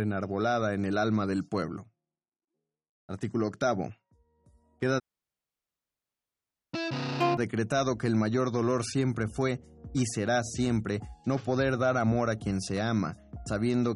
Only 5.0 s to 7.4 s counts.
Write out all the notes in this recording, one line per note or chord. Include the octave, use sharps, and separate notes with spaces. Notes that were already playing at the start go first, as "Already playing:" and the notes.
E4
C#3 B3
F4